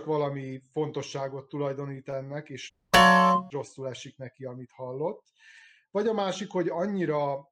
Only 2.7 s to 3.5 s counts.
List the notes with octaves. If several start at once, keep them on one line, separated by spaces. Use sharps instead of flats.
F#3 F#4 A4 C#5 D5 F5 C6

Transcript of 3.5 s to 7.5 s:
rosszul esik neki, amit hallott. Vagy a másik, hogy annyira